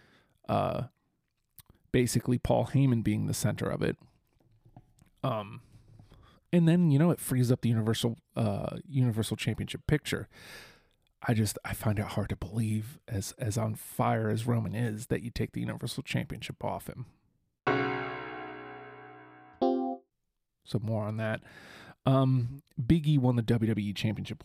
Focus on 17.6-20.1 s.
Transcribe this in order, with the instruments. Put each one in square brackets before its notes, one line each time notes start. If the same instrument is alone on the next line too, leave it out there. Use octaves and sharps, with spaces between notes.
[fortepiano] B1 C#3 F#4
[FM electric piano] C4 F4 G4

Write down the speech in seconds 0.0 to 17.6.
Uh, basically, Paul Heyman being the center of it. Um, and then you know it frees up the Universal uh, Universal Championship picture. I just I find it hard to believe, as as on fire as Roman is, that you take the Universal Championship off him.